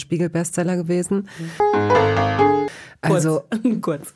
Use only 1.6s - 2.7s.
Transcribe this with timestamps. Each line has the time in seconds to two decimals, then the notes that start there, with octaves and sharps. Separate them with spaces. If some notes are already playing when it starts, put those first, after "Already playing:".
Already playing: G#4
1.73 G#2
1.90 B4
1.95 G#1 A4
2.17 G#1
2.39 D3 G#4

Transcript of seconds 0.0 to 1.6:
Spiegel-Bestseller gewesen.